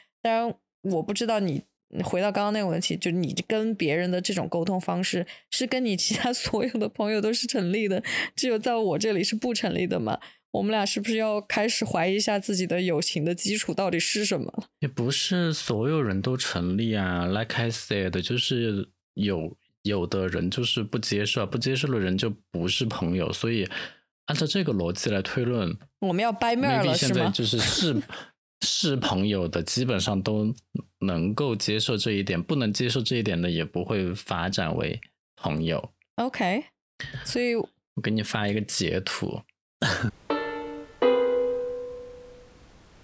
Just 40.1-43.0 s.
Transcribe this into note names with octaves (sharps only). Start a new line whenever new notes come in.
D4 A4 A#4
C4 G#4 A#4 B4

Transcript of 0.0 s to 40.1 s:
当然，我不知道你。回到刚刚那个问题，就你跟别人的这种沟通方式，是跟你其他所有的朋友都是成立的，只有在我这里是不成立的吗？我们俩是不是要开始怀疑一下自己的友情的基础到底是什么？也不是所有人都成立啊，Like I said，就是有有的人就是不接受，不接受的人就不是朋友，所以 按照这个逻辑来推论，我们要掰面了是吗？就是是。是朋友的，基本上都能够接受这一点；不能接受这一点的，也不会发展为朋友。OK，所以我给你发一个截图。